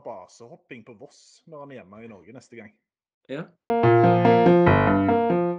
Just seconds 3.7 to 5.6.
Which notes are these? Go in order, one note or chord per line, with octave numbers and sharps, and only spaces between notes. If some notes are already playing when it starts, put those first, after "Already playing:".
Already playing: A#3
A#2
F3
A#3
F3
G1
G2
A#3
F3